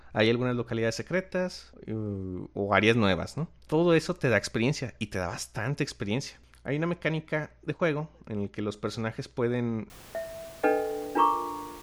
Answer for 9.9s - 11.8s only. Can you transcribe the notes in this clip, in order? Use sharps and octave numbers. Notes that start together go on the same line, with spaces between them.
E5
D4 A4 B4 D#5 G5
D4 F4 A#4 A#5 C#6 D6